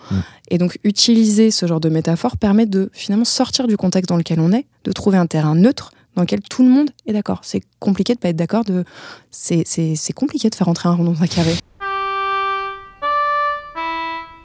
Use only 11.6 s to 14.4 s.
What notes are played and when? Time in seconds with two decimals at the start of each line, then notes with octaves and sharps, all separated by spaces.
11.81 G4
13.02 D5
13.76 E4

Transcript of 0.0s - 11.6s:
Mm. Et donc, utiliser ce genre de métaphore permet de finalement sortir du contexte dans lequel on est, de trouver un terrain neutre dans lequel tout le monde est d'accord. C'est compliqué de pas être d'accord. C'est, compliqué de faire entrer un rond dans un carré.